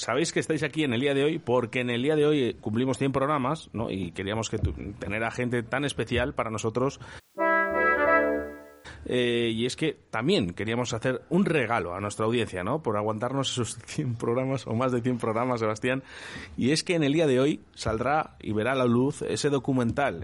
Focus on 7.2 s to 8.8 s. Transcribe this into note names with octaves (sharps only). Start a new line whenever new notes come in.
G3 E4
D2 E4
D4
D2 E4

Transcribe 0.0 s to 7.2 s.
sabéis que estáis aquí en el día de hoy porque en el día de hoy eh, cumplimos 100 programas, ¿no? Y queríamos que tu- tener a gente tan especial para nosotros